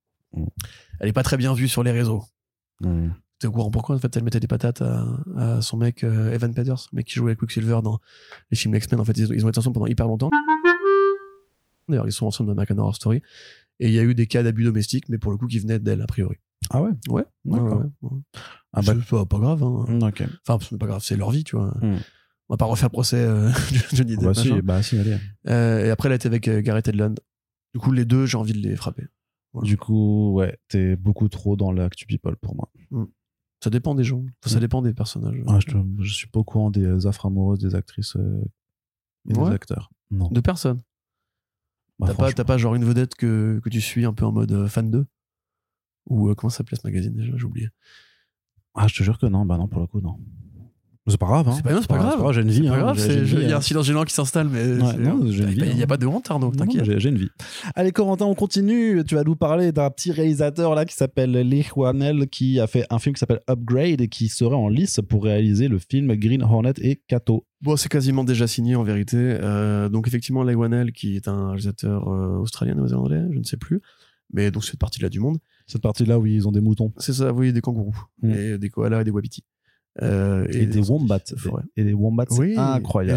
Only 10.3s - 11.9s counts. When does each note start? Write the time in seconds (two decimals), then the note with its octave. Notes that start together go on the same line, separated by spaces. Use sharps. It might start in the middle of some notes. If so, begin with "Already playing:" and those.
10.32 D4
10.48 D#4
10.64 F4
10.81 G4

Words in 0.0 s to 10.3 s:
Mm. Elle est pas très bien vue sur les réseaux. hum. T'es au courant pourquoi En fait, elle mettait des patates à, à son mec euh, Evan Peters, mec qui jouait avec Quicksilver dans les films X-Men. En fait, ils, ils ont été ensemble pendant hyper longtemps.